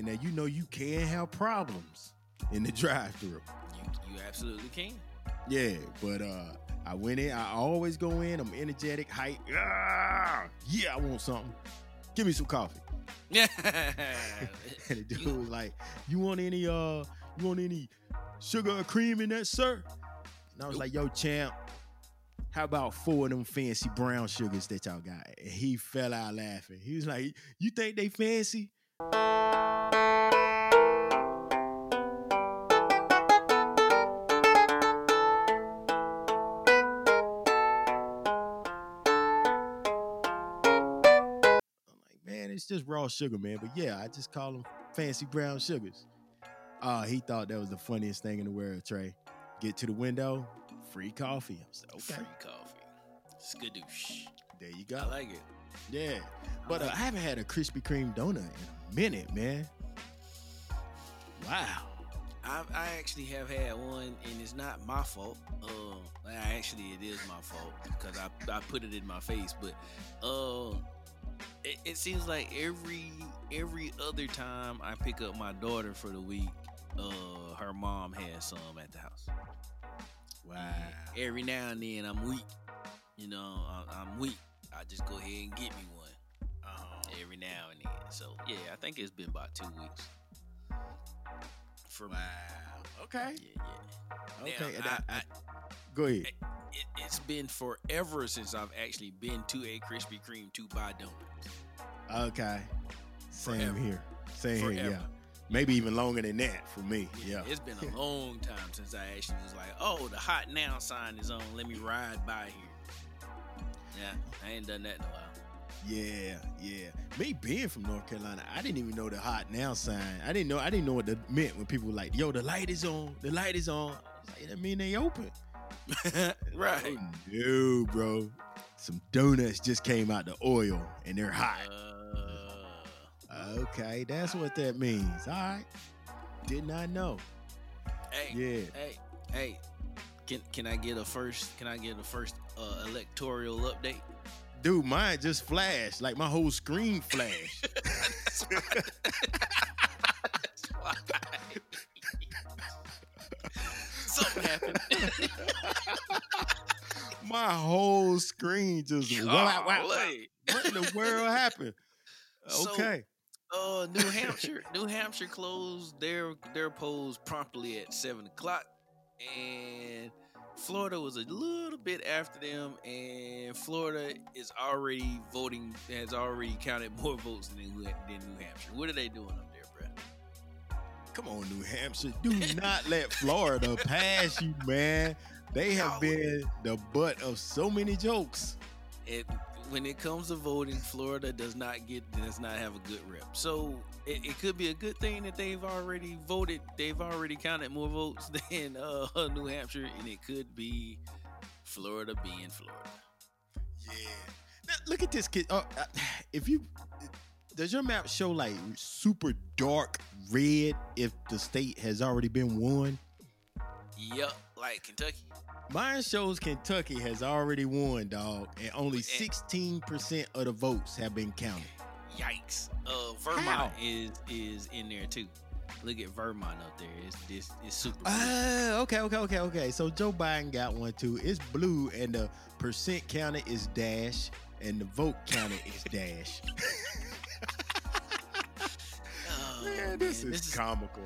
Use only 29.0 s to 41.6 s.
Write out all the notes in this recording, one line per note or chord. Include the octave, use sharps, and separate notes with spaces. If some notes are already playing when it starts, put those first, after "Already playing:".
Already playing: E3
A3
E3
A3
A3 B4
E3 A#4
C3
C3
B3
G3
E3 A4
G4
E3 F#4
G#4
B3 A4
A4
G3 A#4
D3 A4
A4
G#4
D3
A4
E3 A4
A3
E3
A3
B3 B4
G#3 A#4
B2 A4
B2
G#3
F3
D3 A4
B3
G#3
F3
C#3 A#4
B3 D5
G#3 B4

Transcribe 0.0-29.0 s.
Now you know you can have problems in the drive through. You you absolutely can. Yeah, but uh I went in. I always go in. I'm energetic, hype. Ah, yeah, I want something. Give me some coffee. Yeah. And the dude was like, "You want any uh, you want any sugar or cream in that, sir?" And I was like, "Yo, champ, how about four of them fancy brown sugars that y'all got?" And he fell out laughing. He was like, "You think they fancy?"